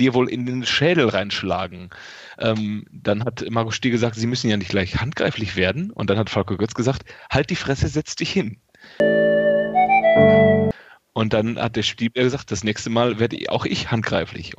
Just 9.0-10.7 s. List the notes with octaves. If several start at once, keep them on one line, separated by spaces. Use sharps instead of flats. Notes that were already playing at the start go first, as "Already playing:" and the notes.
Already playing: E3 A3 C#4 G4 D5
F#5
G5
E5
G2 D3 A3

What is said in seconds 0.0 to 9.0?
dir wohl in den Schädel reinschlagen. Ähm, dann hat Marco Stier gesagt, sie müssen ja nicht gleich handgreiflich werden. Und dann hat Falco Götz gesagt, halt die Fresse, setz dich hin.